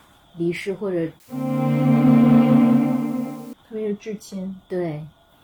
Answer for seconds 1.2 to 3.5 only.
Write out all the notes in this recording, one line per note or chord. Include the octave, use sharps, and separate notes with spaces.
D3 A#3 C4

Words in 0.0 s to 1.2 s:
离世或者